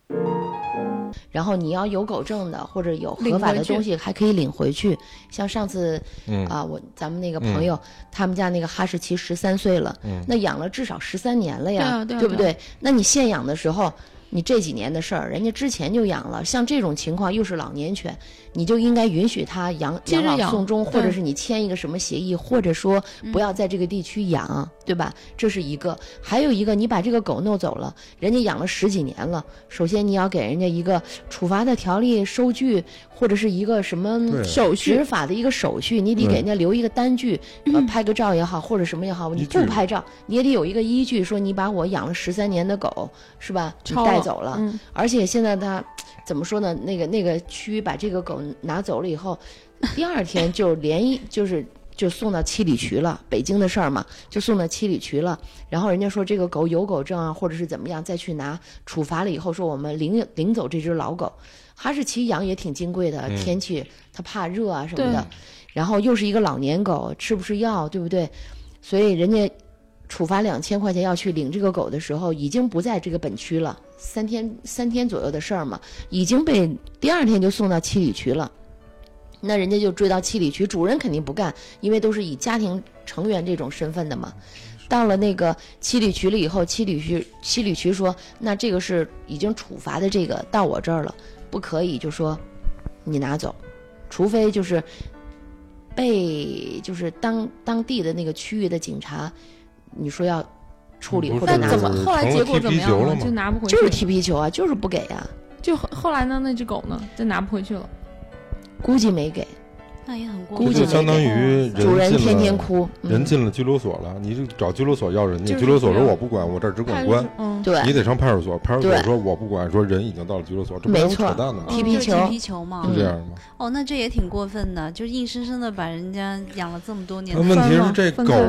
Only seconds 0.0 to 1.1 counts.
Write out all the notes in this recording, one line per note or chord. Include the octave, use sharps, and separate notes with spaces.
D3 F3 A#3
A#5
A#5
G#5
G#5
A#2 G#3 C4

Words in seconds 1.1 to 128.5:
然后你要有狗证的或者有合法的东西，还可以领回去。像上次嗯啊，我咱们那个朋友，他们家那个哈士奇十三岁了，嗯那养了至少十三年了呀，对啊对啊不对对？那你现养的时候，你这几年的事儿，人家之前就养了，像这种情况又是老年犬，你就应该允许他养养接着养老送终，或者是你签一个什么协议，或者说不要在这个地区养，对吧？这是一个，还有一个，你把这个狗弄走了，人家养了十几年了，首先你要给人家一个处罚的条例收据，或者是一个什么对。手续。执法的一个手续，你得给人家留一个单据，呃，拍个照也好，或者什么也好，你不拍照，你也得有一个依据，说你把我养了十三年的狗，是吧？你带走了，嗯。而且现在他怎么说呢？那个那个区把这个狗拿走了以后，第二天就连一就是。就送到七里渠了，北京的事儿嘛，就送到七里渠了。然后人家说这个狗有狗证啊，或者是怎么样，再去拿处罚了以后，说我们领领走这只老狗。哈士奇养也挺金贵的，嗯天气它怕热啊什么的，然后又是一个老年狗，吃不吃药，对不对？所以人家处罚两千块钱要去领这个狗的时候，已经不在这个本区了，三天三天左右的事儿嘛，已经被第二天就送到七里渠了。那人家就追到七里渠，主人肯定不干，因为都是以家庭成员这种身份的嘛。到了那个七里渠了以后，七里渠七里渠说，那这个是已经处罚的，这个到我这儿了，不可以就说你拿走，除非就是被就是当当地的那个区域的警察，你说要处理嗯不或者拿走那怎么，后来结果怎么样了？就拿不回去了，就是踢皮球啊，就是不给啊，就后后来呢，那只狗呢，就拿不回去了。估计没给，那也很过估计没这就相当于人进主人天天了哭，嗯。人进了拘留所了，你就找拘留所要人家，就是拘留所说我不管，我这儿只管关。嗯，对，你得上派出所，派出所说我不管，说人已经到了拘留所，这不没是扯淡的吗？踢皮球。就是踢皮球嘛。是。这样吗？哦，那这也挺过分的，就硬生生的把人家养了这么多年那问题是这狗